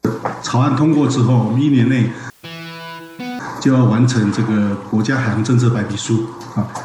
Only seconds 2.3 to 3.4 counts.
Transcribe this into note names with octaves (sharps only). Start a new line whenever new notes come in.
E3
B3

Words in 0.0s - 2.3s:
草案通过之后，我们一年内